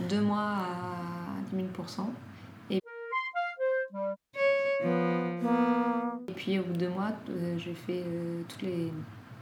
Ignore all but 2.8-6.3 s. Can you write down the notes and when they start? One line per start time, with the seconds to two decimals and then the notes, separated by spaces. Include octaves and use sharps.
2.85 A#4
3.12 C6
3.35 F5
3.59 C5
3.92 G3
4.36 C#5
4.81 F3 B3
5.41 A#3 B3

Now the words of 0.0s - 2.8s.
Deux mois à 10 000%. Et